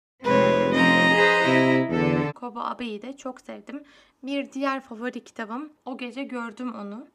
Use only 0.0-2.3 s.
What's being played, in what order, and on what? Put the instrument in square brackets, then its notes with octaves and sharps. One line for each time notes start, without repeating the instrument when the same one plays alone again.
[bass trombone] F1 [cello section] C3 G#3 C4 [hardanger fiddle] B4 C#5
[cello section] F3 C4 C#4 [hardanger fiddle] D#5 A#5
[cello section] G#4 B4 C5
[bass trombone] C3 [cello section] E4
[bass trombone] E2 [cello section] D3 A4